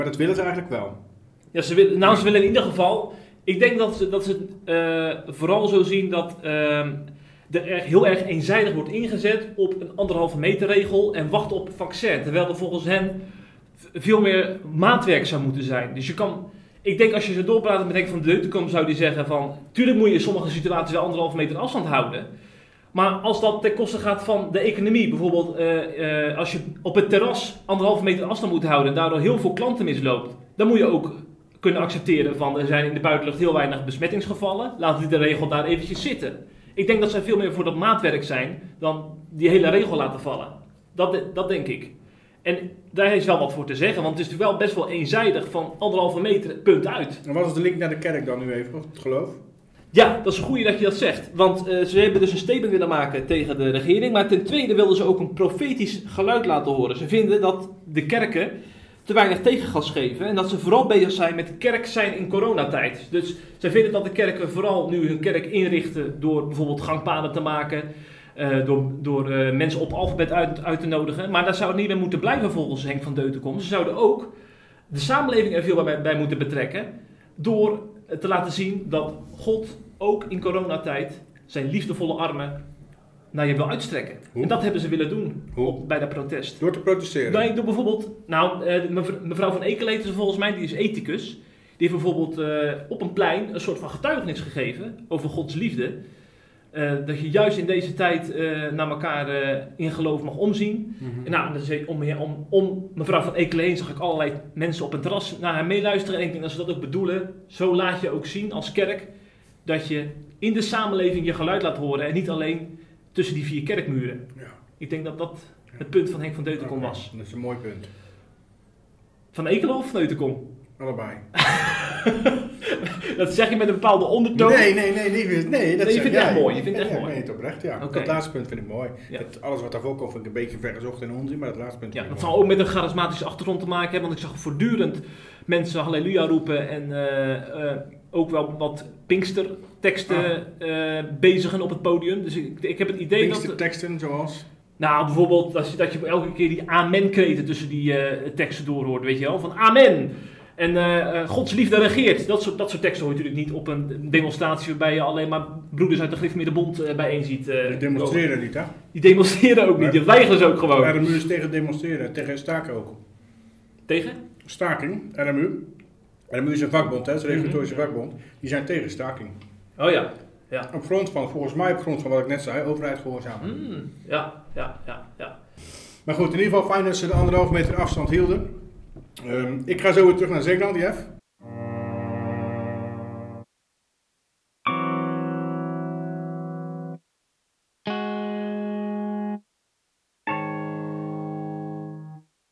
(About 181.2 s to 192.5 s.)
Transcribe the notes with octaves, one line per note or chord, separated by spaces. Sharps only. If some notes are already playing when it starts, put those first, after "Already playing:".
G2 A#2
E3 F#3 C4 C#6 D6
G#3 F#4
G#2 D#3 C#5 A5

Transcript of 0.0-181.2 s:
Maar dat willen ze eigenlijk wel. Ja, ze willen, nou, ze willen in ieder geval. Ik denk dat ze, dat ze eh, vooral zo zien dat ehm, er heel erg eenzijdig wordt ingezet op een anderhalve meter regel en wachten op het vaccin. Terwijl er volgens hen veel meer maatwerk zou moeten zijn. Dus je kan. Ik denk als je zo doorpraat met Henk van Deutenkom zou die zeggen van... Tuurlijk moet je in sommige situaties wel anderhalve meter afstand houden. Maar als dat ten koste gaat van de economie, bijvoorbeeld eh, eh, als je op het terras anderhalve meter afstand moet houden en daardoor heel veel klanten misloopt, dan moet je ook kunnen accepteren van er zijn in de buitenlucht heel weinig besmettingsgevallen. Laten die de regel daar eventjes zitten. Ik denk dat zij veel meer voor dat maatwerk zijn dan die hele regel laten vallen. Dat, dat denk ik. En daar is wel wat voor te zeggen, want het is natuurlijk wel best wel eenzijdig van anderhalve meter, punt uit. En wat is de link naar de kerk dan nu even, of het geloof? Ja, dat is een goede dat je dat zegt. Want eh, ze hebben dus een statement willen maken tegen de regering. Maar ten tweede wilden ze ook een profetisch geluid laten horen. Ze vinden dat de kerken te weinig tegengas geven. En dat ze vooral bezig zijn met kerk zijn in coronatijd. Dus ze vinden dat de kerken vooral nu hun kerk inrichten door bijvoorbeeld gangpaden te maken. eh, door door eh, mensen op alfabet uit, uit te nodigen. Maar daar zou het niet meer moeten blijven volgens Henk van Deutenkom. Ze zouden ook de samenleving er veel bij, bij moeten betrekken. Door te laten zien dat God ook in coronatijd zijn liefdevolle armen naar je wil uitstrekken. Hoe? En dat hebben ze willen doen op, bij dat protest. Door te protesteren. Nee, door bijvoorbeeld, nou, eh, mev- mevrouw van Ekeleten volgens mij, die is ethicus. Die heeft bijvoorbeeld eh, op een plein een soort van getuigenis gegeven over Gods liefde. Eh, dat je juist in deze tijd naar elkaar in geloof mag omzien. Mhm. En nou, dan zei- om, om, om mevrouw van Ekelen heen zag ik allerlei mensen op een terras naar haar meeluisteren. En ik denk dat ze dat ook bedoelen. Zo laat je ook zien als kerk dat je in de samenleving je geluid laat horen. En niet alleen tussen die vier kerkmuren. Ja. Ik denk dat dat het punt van Henk van Deutenkom was. Dat is een mooi punt. Van Ekelen of Deutenkom? Allebei. Dat zeg je met een bepaalde ondertoon. Nee, nee, nee, nee, nee, dat Nee, je vindt het echt mooi, je vindt het echt mooi. Oprecht, ja. Oké. Dat laatste punt vind ik mooi. Ja. Het, alles wat daarvoor komt vind ik een beetje vergezocht en onzin, maar dat laatste punt Ja, vind dat zal ook met een charismatische achtergrond te maken hebben. Want ik zag voortdurend mensen halleluja roepen. En eh, eh, ook wel wat Pinkster-teksten eh, bezigen op het podium. Dus ik, ik heb het idee mooi. dat... teksten zoals... Nou, bijvoorbeeld dat je, dat je elke keer die amen-kreten tussen die eh, teksten doorhoort, weet je wel. Van amen. En eh, Gods liefde regeert. Dat soort, dat soort teksten hoor je natuurlijk niet op een demonstratie waarbij je alleen maar broeders uit de Griffmiddenbond eh bijeen ziet. Die demonstreren niet, hè? Die demonstreren ook niet, die weigeren ze ook gewoon. RMU is tegen demonstreren, tegen staken ook. Tegen? Staking, RMU. RMU is een vakbond, hè? Het is een regulatorische vakbond. Die zijn tegen staking. Oh ja. Ja. Op grond van, volgens mij op grond van wat ik net zei, overheid gehoorzamen. Mm, ja, ja, ja, ja. Maar goed, in ieder geval fijn dat ze de anderhalve meter afstand hielden. Ehm, ik ga zo weer terug naar Zeeland, Jeff.